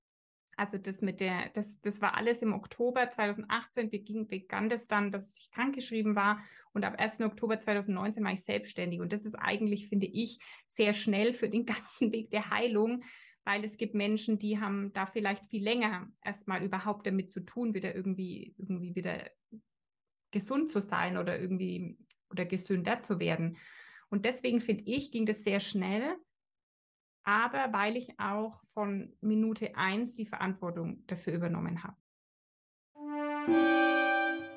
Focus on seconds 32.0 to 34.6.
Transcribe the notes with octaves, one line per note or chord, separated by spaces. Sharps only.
D4
C#4 E4 D5 G5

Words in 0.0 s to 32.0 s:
Also das mit der, das, das war alles im Oktober 2018 beging, begann das dann, dass ich krankgeschrieben war und ab 1. Oktober 2019 war ich selbstständig. Und das ist eigentlich, finde ich, sehr schnell für den ganzen Weg der Heilung, weil es gibt Menschen, die haben da vielleicht viel länger erstmal überhaupt damit zu tun, wieder irgendwie, irgendwie wieder gesund zu sein oder irgendwie oder gesünder zu werden. Und deswegen finde ich, ging das sehr schnell aber weil ich auch von Minute eins die Verantwortung dafür übernommen habe.